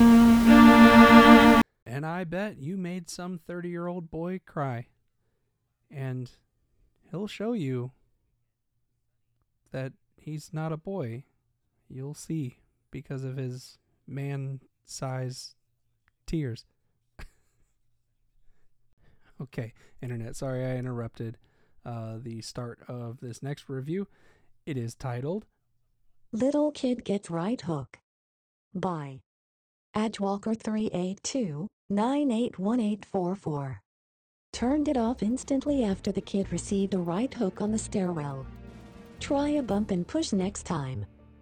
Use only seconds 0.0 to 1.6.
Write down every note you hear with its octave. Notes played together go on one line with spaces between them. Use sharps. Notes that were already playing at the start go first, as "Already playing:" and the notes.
Already playing: A#3
A#3 D4